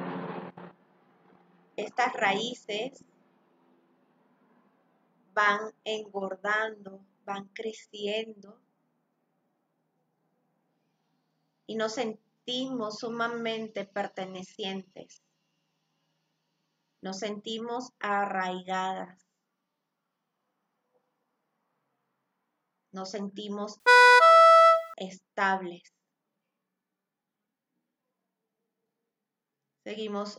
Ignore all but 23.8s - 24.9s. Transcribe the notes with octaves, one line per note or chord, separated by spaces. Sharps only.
B4
E5